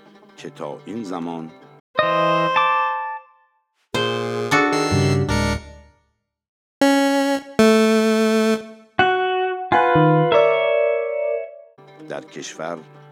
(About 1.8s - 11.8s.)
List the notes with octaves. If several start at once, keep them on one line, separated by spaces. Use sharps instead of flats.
E3 C5 D#5
A5 D6
A#2 G#4 C5
D4 F#4 A4
D#3 E6 C7
G2 C#3 G4
D1 G#3 D4 A#4 C#7
C#4
A3
F#4 F#5
F4 B4 F#5 G#5
D#3
A#4 C#5 D5 E5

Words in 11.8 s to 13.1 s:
در کشور